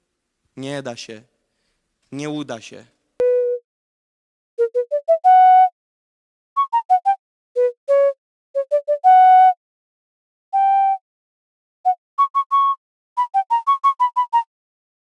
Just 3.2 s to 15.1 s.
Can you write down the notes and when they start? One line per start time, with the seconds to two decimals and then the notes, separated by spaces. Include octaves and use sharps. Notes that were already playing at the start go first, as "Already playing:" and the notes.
Already playing: B4
4.58 A#4
4.75 B4
4.91 D5
5.08 E5
5.24 F#5
6.57 C#6
6.73 A#5
6.90 F#5
7.06 G5
7.56 B4
7.88 C#5
8.55 C#5
8.71 D5
8.88 D5
9.04 F#5
10.53 G5
11.85 F#5
12.18 C#6
12.35 C#6
12.51 C#6
13.17 B5
13.34 G5
13.51 A#5
13.67 C#6
13.84 C#6
14.00 B5
14.16 B5
14.33 A#5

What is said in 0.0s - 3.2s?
Nie da się, nie uda się.